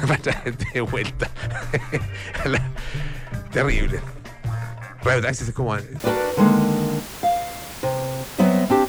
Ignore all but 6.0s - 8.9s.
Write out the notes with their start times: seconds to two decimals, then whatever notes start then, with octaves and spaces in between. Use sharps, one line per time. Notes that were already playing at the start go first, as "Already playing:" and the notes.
6.04 D4 F#4 G4 A#4 B4 D5
6.37 D3 D#3 G#3 A#3
7.23 F5
7.83 C3
8.38 F#3 B3 C4 D#5 E5
8.69 C4 D4 G4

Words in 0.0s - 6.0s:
traerte de vuelta. terrible. Radiotaxi es como,